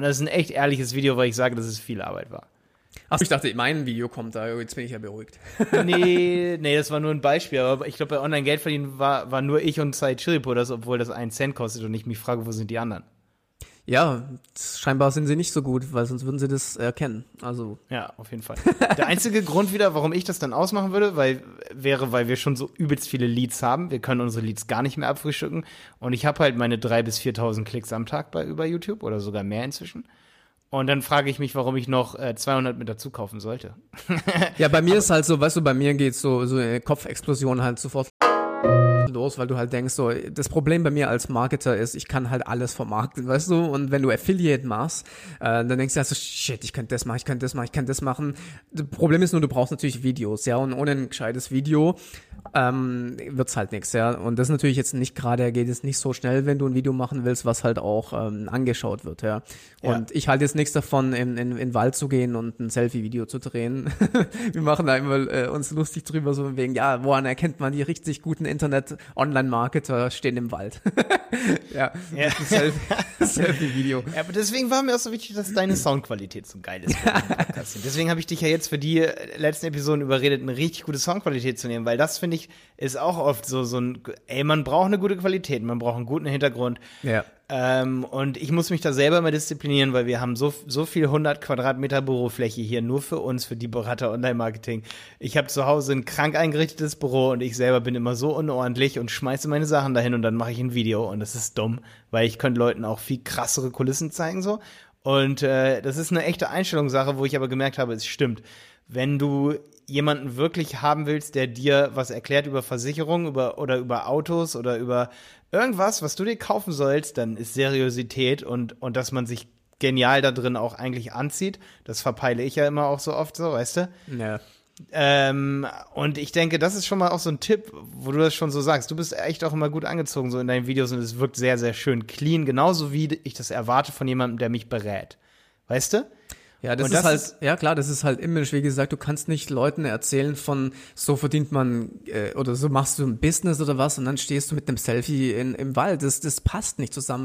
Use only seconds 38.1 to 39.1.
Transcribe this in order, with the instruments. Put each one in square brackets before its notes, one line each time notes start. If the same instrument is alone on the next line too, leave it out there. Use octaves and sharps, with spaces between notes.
[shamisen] E3 G#3 A#3 [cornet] C#4
[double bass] B2 [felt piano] F4 C5 C#5 [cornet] D#5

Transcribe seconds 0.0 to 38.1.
das ist ein echt ehrliches Video, weil ich sage, dass es viel Arbeit war. Ach, ich dachte, mein Video kommt da, jetzt bin ich ja beruhigt. nee, nee, das war nur ein Beispiel, aber ich glaube, bei Online-Geld verdienen war, war nur ich und Zeit Chiripo das, obwohl das einen Cent kostet und ich mich frage, wo sind die anderen? Ja, scheinbar sind sie nicht so gut, weil sonst würden sie das erkennen. Also. Ja, auf jeden Fall. Der einzige Grund wieder, warum ich das dann ausmachen würde, weil, wäre, weil wir schon so übelst viele Leads haben. Wir können unsere Leads gar nicht mehr abfrühstücken. Und ich habe halt meine drei bis 4.000 Klicks am Tag bei, über YouTube oder sogar mehr inzwischen. Und dann frage ich mich, warum ich noch äh, 200 mit dazu kaufen sollte. ja, bei mir ist halt so, weißt du, bei mir geht so so eine Kopfexplosion halt sofort